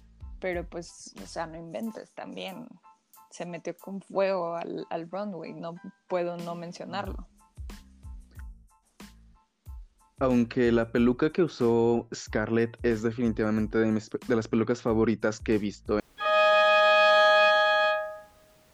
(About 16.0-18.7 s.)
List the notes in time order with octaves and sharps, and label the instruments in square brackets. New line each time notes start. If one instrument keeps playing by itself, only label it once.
[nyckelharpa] D#5 G#5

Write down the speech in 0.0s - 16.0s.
Pero pues, o sea, no inventes también. Se metió con fuego al, al runway. No puedo no mencionarlo. Aunque la peluca que usó Scarlett es definitivamente de, las pelucas favoritas que he visto